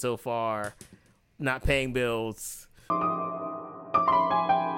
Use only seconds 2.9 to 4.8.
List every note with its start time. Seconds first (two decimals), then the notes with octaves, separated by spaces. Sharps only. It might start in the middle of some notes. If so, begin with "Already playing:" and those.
Already playing: C6 D6 D#6
3.01 D#6
3.94 D6
4.08 C6
4.12 B5
4.31 G#5
4.49 G5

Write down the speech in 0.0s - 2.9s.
so far, not paying bills